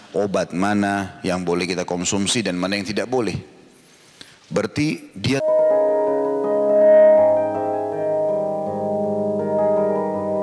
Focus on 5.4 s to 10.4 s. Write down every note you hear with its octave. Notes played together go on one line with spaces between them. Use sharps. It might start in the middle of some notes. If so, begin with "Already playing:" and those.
Already playing: D#4
B4
A#4
C#3 G#4
A#4
C#3 B4
B4
G#3 D#5
E5
D#4
G5
G#2 G#5
G5
G#2 E5
G#5
D#3 G5
G3
G#2
G#2
D#3 A#4
G#4
G3 A#4
A#4
B4
G2 D#5